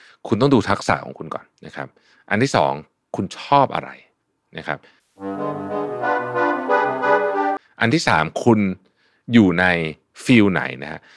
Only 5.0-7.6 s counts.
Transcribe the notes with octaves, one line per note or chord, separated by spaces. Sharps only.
G2
D3 G#3 B3
G2
D3 G#3 B3
B2
B3 D4 F4 B4
B2
B3 D4 F4 B4
C3
G3 D4 G#4 B4
C3
G3 D4 G#4 B4
G3
D4 G4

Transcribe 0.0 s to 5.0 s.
คุณต้องดูทักษะของคุณก่อนนะครับอันที่สองคุณชอบอะไรนะครับ